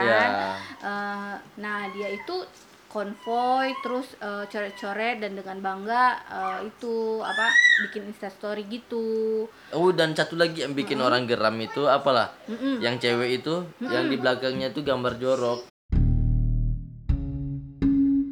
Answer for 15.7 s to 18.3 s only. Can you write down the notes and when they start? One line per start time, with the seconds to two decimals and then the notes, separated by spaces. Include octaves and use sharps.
15.92 D#1 D#3
17.09 C#3
17.82 C#4